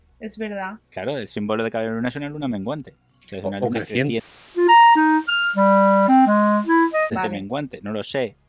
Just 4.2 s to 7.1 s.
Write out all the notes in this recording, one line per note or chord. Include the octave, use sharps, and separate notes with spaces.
F4
A#5
D#4
F6
G3
C4
G#3
E4
D#5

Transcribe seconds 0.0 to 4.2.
Es verdad. Claro, el símbolo de caballero luna es una luna menguante. O sea, es una o luna creciente.